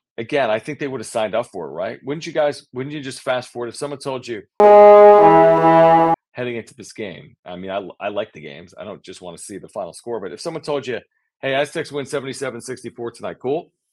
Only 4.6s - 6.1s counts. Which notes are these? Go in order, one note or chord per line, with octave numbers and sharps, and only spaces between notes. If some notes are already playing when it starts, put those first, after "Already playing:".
Already playing: G#3
E3
E3